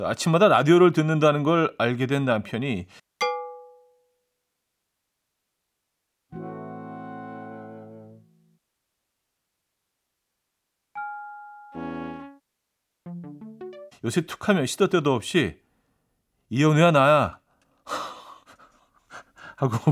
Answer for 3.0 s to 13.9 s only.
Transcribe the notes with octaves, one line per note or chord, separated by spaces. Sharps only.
B4 G#5 D6 C7
A2 E3 A3 C4 F#4 F#5
G#5 F6
E2 C#4
F3
D3
A3
F#4
D5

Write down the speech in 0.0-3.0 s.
아침마다 라디오를 듣는다는 걸 알게 된 남편이